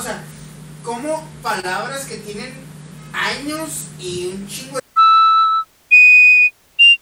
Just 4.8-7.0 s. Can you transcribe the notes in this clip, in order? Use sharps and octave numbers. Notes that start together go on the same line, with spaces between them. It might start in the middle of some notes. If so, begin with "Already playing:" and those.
E6
D#7
F7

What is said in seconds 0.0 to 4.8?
o sea, como palabras que tienen años y un chingo